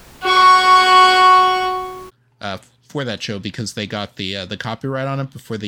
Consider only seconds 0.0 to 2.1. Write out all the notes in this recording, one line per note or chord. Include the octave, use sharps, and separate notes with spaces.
F#4 C#6